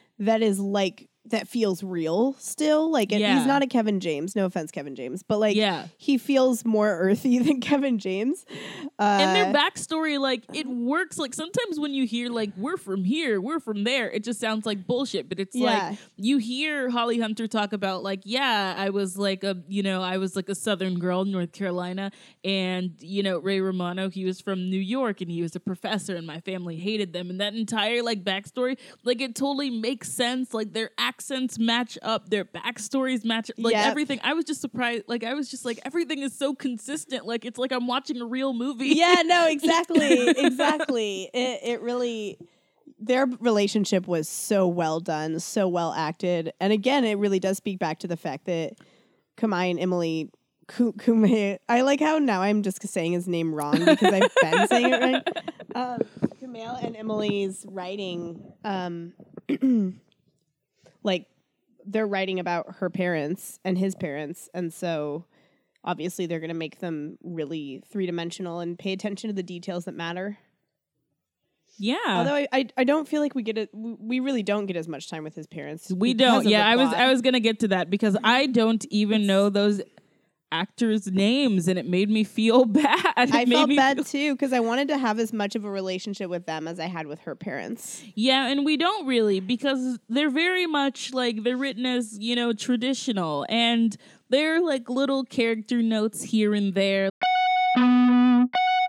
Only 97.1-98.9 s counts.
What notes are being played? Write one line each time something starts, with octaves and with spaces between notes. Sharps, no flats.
F#5
B3
F#5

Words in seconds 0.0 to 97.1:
that is like that feels real still. Like Yeah. he's not a Kevin James. No offense, Kevin James, but like Yeah. he feels more earthy than Kevin James. Uh, and their backstory like it works like sometimes when you hear like we're from here we're from there it just sounds like bullshit but it's Yeah. like you hear holly hunter talk about like yeah i was like a you know i was like a southern girl in north carolina and you know ray romano he was from new york and he was a professor and my family hated them and that entire like backstory like it totally makes sense like their accents match up their backstories match like Yep. everything i was just surprised like i was just like everything is so consistent like it's like i'm watching a real movie yeah, no, exactly, exactly. It it really their relationship was so well done, so well acted, and again, it really does speak back to the fact that Kamai and Emily. Ku- Kume, I like how now I'm just saying his name wrong because I've been saying it right. Um, Kumail and Emily's writing, um, like they're writing about her parents and his parents, and so obviously they're going to make them really three dimensional and pay attention to the details that matter. yeah Although I, I, I don't feel like we get it. We really don't get as much time with his parents. We don't. Yeah, I was. I was gonna get to that because I don't even know those actors' names, and it made me feel bad. It I made felt bad feel- too because I wanted to have as much of a relationship with them as I had with her parents. yeah, and we don't really because they're very much like they're written as you know traditional, and they're like little character notes here and there.